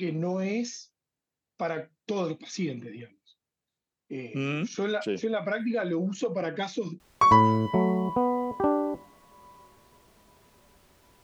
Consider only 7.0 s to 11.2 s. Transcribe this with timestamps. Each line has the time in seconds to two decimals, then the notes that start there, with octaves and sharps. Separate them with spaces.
7.21 C#6
7.31 A2 B5
7.74 F#3 A3
8.16 B3
8.60 D4 G4